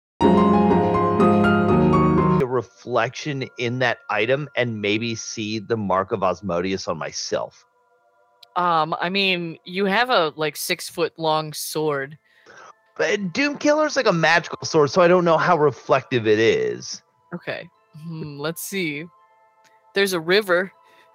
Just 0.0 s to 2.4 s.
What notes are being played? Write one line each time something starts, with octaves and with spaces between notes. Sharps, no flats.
F#2 F3 G#3 A#5
C6
G#5
G#2 F3 G#3 A#5
C6
G#2 F3 G#3 D#6
F6
D#2 D#3 F#3 D#6
C#6
D#3 F#3 C6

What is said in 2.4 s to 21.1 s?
a reflection in that item and maybe see the mark of Asmodeus on myself. Um, I mean, you have a like six foot long sword. But Doom Killer's like a magical sword, so I don't know how reflective it is. Okay. Hmm, let's see. There's a river.